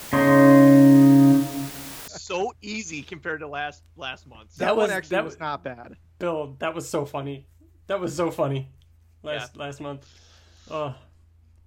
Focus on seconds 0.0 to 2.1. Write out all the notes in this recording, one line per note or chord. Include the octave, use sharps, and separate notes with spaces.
C#3 D#4 C6